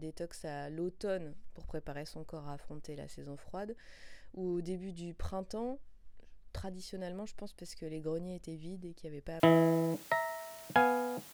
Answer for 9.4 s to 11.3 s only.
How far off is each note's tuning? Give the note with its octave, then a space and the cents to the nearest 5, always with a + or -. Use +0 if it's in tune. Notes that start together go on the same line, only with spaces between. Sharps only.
E3 -5 E4 +0 D#5 +45
E5 -15 A#5 +0
B3 +0 F5 +0 G#5 +5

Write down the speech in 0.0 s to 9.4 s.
détox à l'automne pour préparer son corps à affronter la saison froide, ou au début du printemps, traditionnellement, je pense parce que les greniers étaient vides et qu'il n'y avait pas à